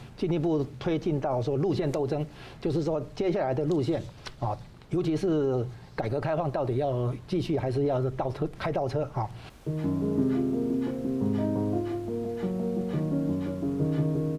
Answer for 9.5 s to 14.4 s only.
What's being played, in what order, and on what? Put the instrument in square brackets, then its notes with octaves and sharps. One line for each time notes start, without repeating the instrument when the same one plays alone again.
[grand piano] D#3
F#2
G#3
C3
F4
A#3
C3
C4
C3
G#2
D#4
G#2
F4
F4
A#3
A#3
F#3
A#3
F#3
D#3
C#4
F#2
C#4
C#3
D#3
D#3
D#3